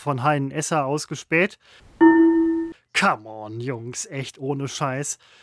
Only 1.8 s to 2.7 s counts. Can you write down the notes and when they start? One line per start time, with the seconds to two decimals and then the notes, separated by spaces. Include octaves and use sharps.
2.01 E4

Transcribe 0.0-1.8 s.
von Heinen Esser ausgespäht.